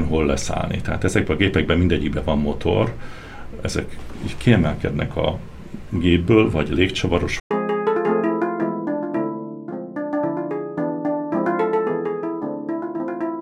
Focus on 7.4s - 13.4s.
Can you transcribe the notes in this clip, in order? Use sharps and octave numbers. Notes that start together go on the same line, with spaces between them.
F3 G#3 C4 G#4
G#4
A4
F4
F3 A3 C4 G#4
E4
F4
E3 G#3 B3 E4
D4
F4
D3 A3 C4 E4
F3 G#3 C4 F4
D4
D4
D3 F3 B3 E4
F4
G#4
E3 B3 D4
D4
F3 G#3 C4 E4
F4
A4
A4
E3 B3 G#4
G#4
E4
D3 A3 C4 D4
E4
F4
E3 A3 C4 E4
F4
E4